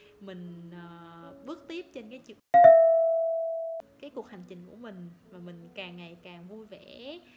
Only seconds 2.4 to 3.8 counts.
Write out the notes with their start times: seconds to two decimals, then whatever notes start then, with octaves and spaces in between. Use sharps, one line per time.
2.54 F5
2.64 E5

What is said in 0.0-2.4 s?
mình uh, bước tiếp trên cái